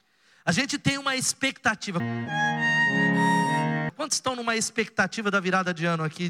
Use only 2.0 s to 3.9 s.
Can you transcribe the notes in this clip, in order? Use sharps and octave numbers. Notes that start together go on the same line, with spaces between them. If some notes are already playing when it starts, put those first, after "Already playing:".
Already playing: A#2 A#3
D#3 A#3 G#5
A#5
C#3 F3 G#3
A#5
D#3 A#3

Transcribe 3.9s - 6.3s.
Quantos estão numa expectativa da virada de ano aqui?